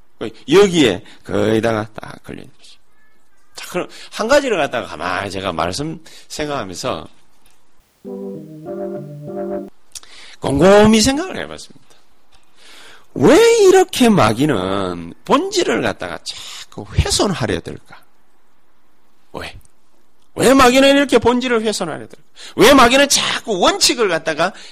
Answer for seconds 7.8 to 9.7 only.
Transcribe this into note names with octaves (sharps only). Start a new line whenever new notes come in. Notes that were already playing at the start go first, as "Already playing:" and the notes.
G3 B3
D#3
G3 D4 F4
D3
G3 D4 F4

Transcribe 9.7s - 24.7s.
곰곰이 생각을 해봤습니다. 왜 이렇게 마귀는 본질을 갖다가 자 꾸 훼손하려 들까? 왜? 왜 마귀는 이렇게 본질을 훼손하려 들까? 왜 마귀는 자꾸 원칙을 갖다가